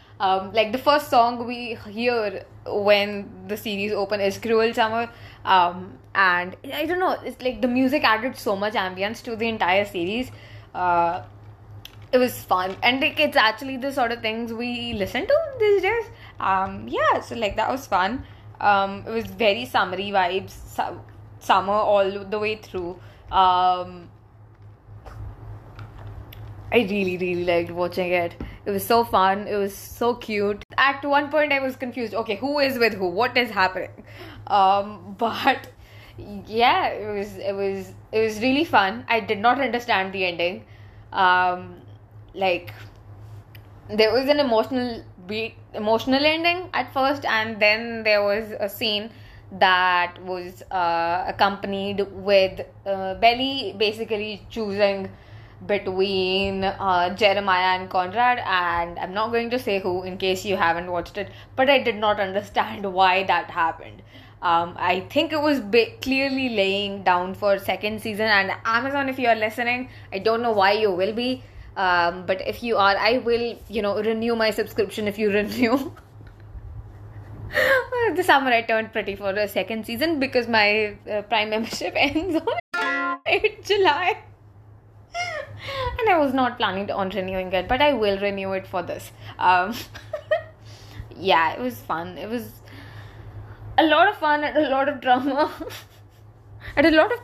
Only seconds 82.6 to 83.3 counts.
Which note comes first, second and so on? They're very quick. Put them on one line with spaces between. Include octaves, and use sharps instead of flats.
F4 A4 C#4 C5